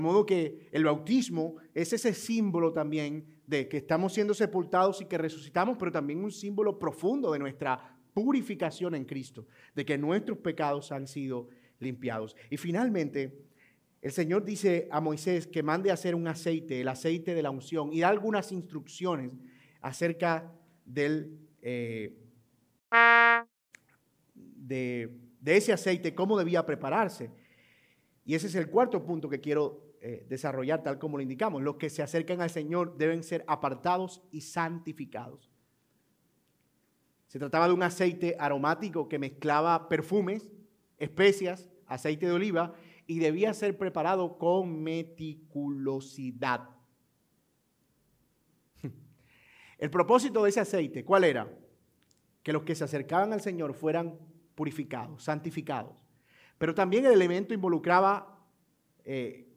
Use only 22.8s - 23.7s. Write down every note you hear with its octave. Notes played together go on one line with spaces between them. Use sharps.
A#3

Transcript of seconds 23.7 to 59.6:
de, ese aceite, cómo debía prepararse. Y ese es el cuarto punto que quiero eh, desarrollar, tal como lo indicamos. Los que se acercan al Señor deben ser apartados y santificados. Se trataba de un aceite aromático que mezclaba perfumes, especias, aceite de oliva y debía ser preparado con meticulosidad. El propósito de ese aceite, ¿cuál era? Que los que se acercaban al Señor fueran purificados, santificados. Pero también el elemento involucraba eh,